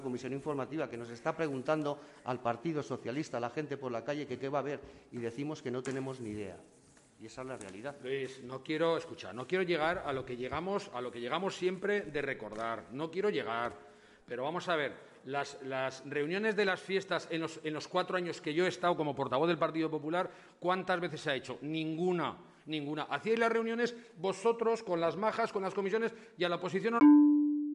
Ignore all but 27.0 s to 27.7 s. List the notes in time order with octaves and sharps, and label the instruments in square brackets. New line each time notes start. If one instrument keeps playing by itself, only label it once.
[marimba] D4